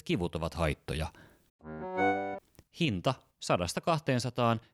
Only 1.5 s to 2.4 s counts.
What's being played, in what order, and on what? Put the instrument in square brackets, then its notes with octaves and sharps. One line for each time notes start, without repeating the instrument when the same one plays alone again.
[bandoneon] D#2
F#3
G2 F#5
G3